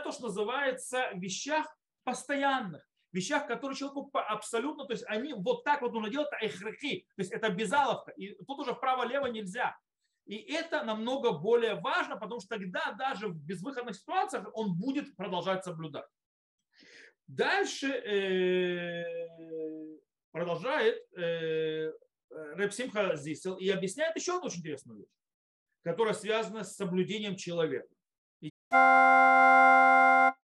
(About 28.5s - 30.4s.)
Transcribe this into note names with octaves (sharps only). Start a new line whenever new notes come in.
C4 F5